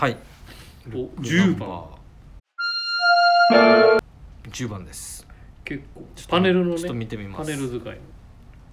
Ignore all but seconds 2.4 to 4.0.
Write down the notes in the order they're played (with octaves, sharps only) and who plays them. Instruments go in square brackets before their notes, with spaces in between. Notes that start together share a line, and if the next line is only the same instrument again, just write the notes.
[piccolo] F6
[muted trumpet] F5
[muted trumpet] A3 [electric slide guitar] A#3 A#4 D5